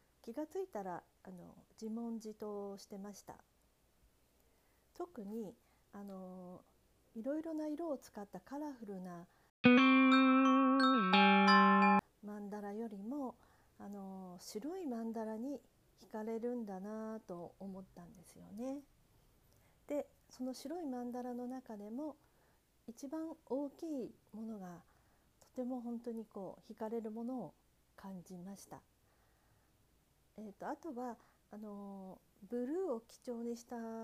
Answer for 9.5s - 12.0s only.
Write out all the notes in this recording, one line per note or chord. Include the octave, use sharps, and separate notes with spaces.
B3
C4 C#6
E6 G6
C#6
E6 G6
F#3
G3 G#5
C6 E6 A6
G#5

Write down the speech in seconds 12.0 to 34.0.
マンダラよりもあの白いマンダラに惹かれるんだなと思ったんですよね。でその白いマンダラの中でも一番大きいものがとても本当にこう惹かれるものを感じました。えーと、とあとはあのブルーを基調にした